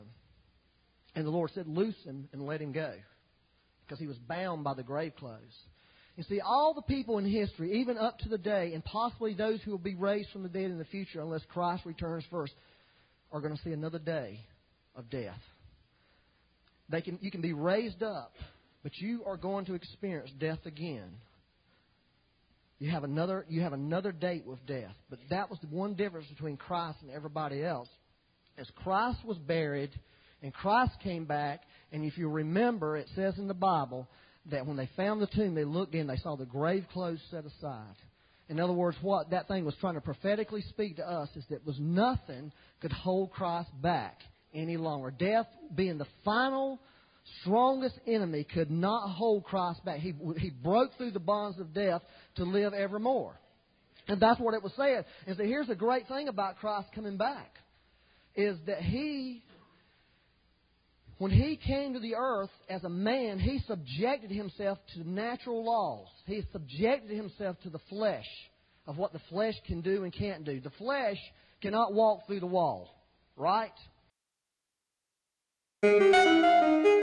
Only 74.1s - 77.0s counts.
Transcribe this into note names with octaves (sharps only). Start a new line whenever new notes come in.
G#3
G4
F#5
E4
F5
D#4
G#4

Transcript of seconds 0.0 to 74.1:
him. And the Lord said, Loose him and let him go. Because he was bound by the grave clothes. You see, all the people in history, even up to the day, and possibly those who will be raised from the dead in the future, unless Christ returns first, are going to see another day of death. They can, you can be raised up, but you are going to experience death again. You have another you have another date with death. But that was the one difference between Christ and everybody else. As Christ was buried and Christ came back, and if you remember, it says in the Bible that when they found the tomb, they looked in, they saw the grave clothes set aside. In other words, what that thing was trying to prophetically speak to us is that was nothing could hold Christ back any longer. Death being the final strongest enemy could not hold Christ back. He, he broke through the bonds of death to live evermore. And that's what it was saying. And so here's the great thing about Christ coming back is that he, when he came to the earth as a man, he subjected himself to natural laws. He subjected himself to the flesh of what the flesh can do and can't do. The flesh cannot walk through the wall, right?